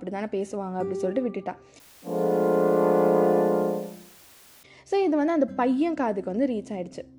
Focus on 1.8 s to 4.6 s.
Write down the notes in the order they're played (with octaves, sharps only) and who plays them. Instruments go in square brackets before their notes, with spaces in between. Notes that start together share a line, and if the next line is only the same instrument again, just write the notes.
[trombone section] F3 G#3 A3 B3 D4 F4